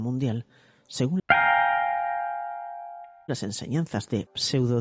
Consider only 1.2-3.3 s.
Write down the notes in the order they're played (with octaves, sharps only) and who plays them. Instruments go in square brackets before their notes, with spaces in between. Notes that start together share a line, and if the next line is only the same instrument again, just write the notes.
[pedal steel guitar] F5 G5 G#5 A#5